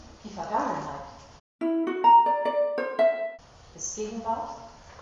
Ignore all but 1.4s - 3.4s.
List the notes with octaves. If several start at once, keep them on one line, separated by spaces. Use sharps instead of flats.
E4
F#4
A#5
D5
D5
C5
E5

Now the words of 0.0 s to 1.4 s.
die Vergangenheit